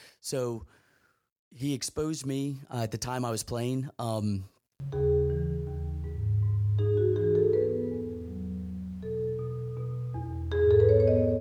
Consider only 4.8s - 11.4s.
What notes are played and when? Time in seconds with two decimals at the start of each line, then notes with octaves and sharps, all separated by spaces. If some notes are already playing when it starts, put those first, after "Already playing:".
Already playing: C#3
4.92 D#2 G#4
5.30 E3
5.67 D#2
6.04 G#2
6.42 G#2
6.79 D#4 G#4
6.97 F#4
7.16 E3 G#4
7.35 A4
7.53 B3 B4
7.91 E2
8.28 F#3
8.65 F#3
9.03 B2 A4
9.39 B2
9.77 B2
10.14 E2
10.51 G#2 G#4
10.71 A4
10.80 B4
10.89 B3 C#5
11.00 C#5
11.08 D#5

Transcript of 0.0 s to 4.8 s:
So he exposed me uh, at the time I was playing. Um,